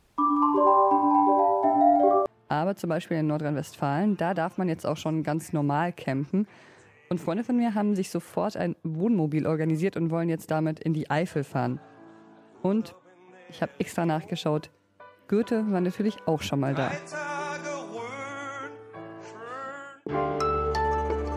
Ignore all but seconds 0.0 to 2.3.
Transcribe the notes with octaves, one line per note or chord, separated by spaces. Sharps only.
D4 B5 D6
D6
A5 C6
G4 D5 C6
G5 B5
D4 G5 B5
A5
G5 B5
G4 D5
F5 A5
D4 E5 G5
F5
G5
G4 D5 F5
D6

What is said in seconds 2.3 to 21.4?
Aber zum Beispiel in Nordrhein-Westfalen, da darf man jetzt auch schon ganz normal campen. Und Freunde von mir haben sich sofort ein Wohnmobil organisiert und wollen jetzt damit in die Eifel fahren. Und ich habe extra nachgeschaut. Goethe war natürlich auch schon mal da.